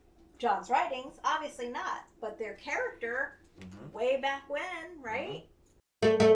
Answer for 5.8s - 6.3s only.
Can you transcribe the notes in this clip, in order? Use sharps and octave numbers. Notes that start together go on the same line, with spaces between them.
A3
A3